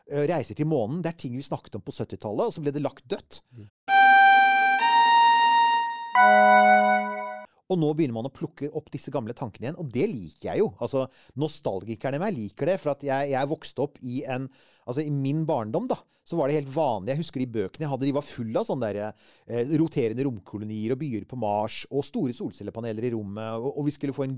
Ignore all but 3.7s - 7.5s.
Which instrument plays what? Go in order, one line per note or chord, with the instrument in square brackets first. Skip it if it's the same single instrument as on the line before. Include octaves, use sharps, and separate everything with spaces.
[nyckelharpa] G5
A#5
[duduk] G#3 [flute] F#5 [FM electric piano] B5